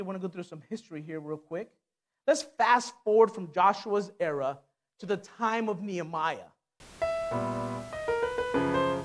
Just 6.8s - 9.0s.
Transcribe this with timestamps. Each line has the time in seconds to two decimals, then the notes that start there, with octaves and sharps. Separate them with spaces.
7.02 E5
7.31 A#2 G3 B3
7.93 D#5
8.08 A#4
8.23 B4
8.38 B4
8.54 F#2 C#3 F3 B4
8.74 C5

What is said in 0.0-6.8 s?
I want to go through some history here, real quick. Let's fast forward from Joshua's era to the time of Nehemiah.